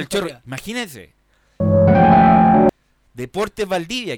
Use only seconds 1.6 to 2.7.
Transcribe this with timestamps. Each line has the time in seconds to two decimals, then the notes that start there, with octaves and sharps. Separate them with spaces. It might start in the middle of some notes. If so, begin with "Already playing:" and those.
Already playing: G2 E3 G#3 C#5
1.87 D#2 C#3 F3 A3 F#5
1.95 G5
2.04 G#5
2.12 E5
2.54 F#3 D4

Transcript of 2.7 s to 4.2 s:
Deportes Valdivia,